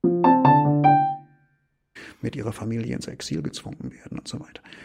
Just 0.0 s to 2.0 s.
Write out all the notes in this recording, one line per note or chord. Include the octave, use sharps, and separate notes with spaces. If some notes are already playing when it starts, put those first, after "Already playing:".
F3
C4 A5
D3 A5
D3
G5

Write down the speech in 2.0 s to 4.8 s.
mit ihrer Familie ins Exil gezwungen werden und so weiter.